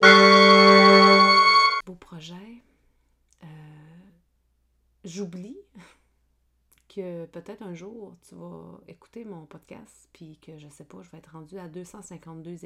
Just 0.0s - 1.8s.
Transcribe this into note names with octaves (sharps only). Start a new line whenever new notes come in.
G3 A4 C#6 F6 F#6 C7